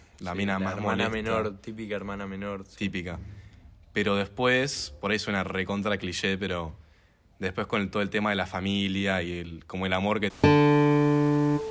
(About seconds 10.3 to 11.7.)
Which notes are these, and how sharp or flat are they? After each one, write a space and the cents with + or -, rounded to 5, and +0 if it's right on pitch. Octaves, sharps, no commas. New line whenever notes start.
D3 +0 A5 +0